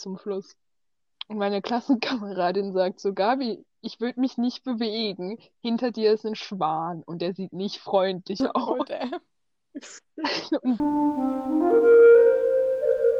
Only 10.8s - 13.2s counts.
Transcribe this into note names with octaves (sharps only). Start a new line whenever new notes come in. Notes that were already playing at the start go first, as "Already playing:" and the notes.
Already playing: D4
C4
D#4
F4
A#4
A#4
C5
D5
A#4
C5
A#4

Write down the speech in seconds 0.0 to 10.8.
zum Fluss. Und meine Klassenkameradin sagt so, Gabi, ich würde mich nicht bewegen. Hinter dir ist ein Schwan und der sieht nicht freundlich Oh, aus. damn. Und